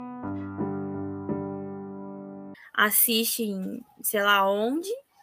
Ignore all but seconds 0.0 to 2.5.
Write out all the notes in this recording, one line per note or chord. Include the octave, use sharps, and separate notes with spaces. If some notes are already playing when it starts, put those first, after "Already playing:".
Already playing: B3
G2
D3 G3
G2
D3 G3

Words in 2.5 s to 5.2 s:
assiste em sei lá onde,